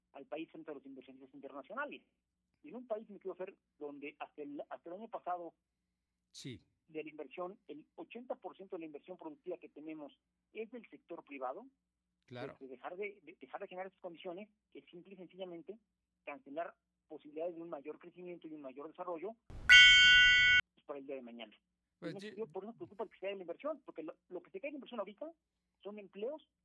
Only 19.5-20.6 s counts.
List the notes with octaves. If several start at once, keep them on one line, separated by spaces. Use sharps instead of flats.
F#6 B6 C#7 F7 G7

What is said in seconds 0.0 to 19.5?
al país frente a los inversionistas internacionales. Y en un país, me quiero hacer, donde hasta el, hasta el año pasado, sí. de la inversión, el 80% de la inversión productiva que tenemos es del sector privado, claro. Pues, dejar, de, dejar de generar esas condiciones, que simple y sencillamente cancelar posibilidades de un mayor crecimiento y un mayor desarrollo